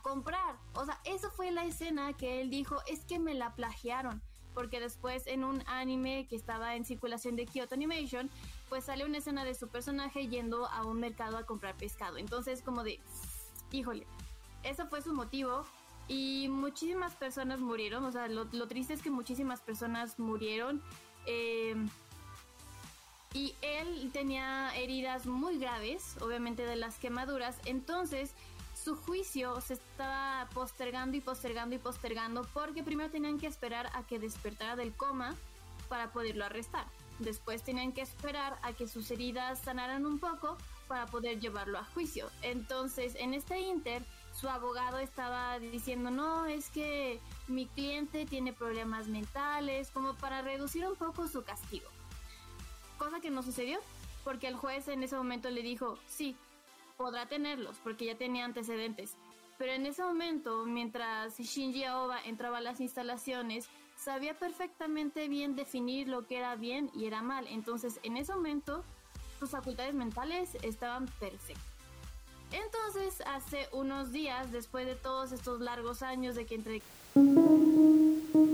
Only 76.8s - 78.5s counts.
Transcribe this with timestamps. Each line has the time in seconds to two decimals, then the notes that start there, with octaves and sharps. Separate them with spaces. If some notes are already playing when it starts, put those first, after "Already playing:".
77.16 C#4
77.37 E4
77.46 D#4
77.76 D#4
78.35 D#4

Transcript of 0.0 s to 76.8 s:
comprar. O sea, eso fue la escena que él dijo, es que me la plagiaron. Porque después en un anime que estaba en circulación de Kyoto Animation, pues sale una escena de su personaje yendo a un mercado a comprar pescado. Entonces como de, híjole, eso fue su motivo. Y muchísimas personas murieron, o sea, lo, triste es que muchísimas personas murieron. Eh, y él tenía heridas muy graves, obviamente de las quemaduras, entonces su juicio se estaba postergando y postergando y postergando porque primero tenían que esperar a que despertara del coma para poderlo arrestar. Después tenían que esperar a que sus heridas sanaran un poco para poder llevarlo a juicio. Entonces, en este inter, su abogado estaba diciendo, no, es que mi cliente tiene problemas mentales, como para reducir un poco su castigo que no sucedió, porque el juez en ese momento le dijo, sí, podrá tenerlos, porque ya tenía antecedentes. Pero en ese momento, mientras Shinji Aoba entraba a las instalaciones, sabía perfectamente bien definir lo que era bien y era mal. Entonces, en ese momento, sus facultades mentales estaban perfectas. Entonces, hace unos días, después de todos estos largos años de que entre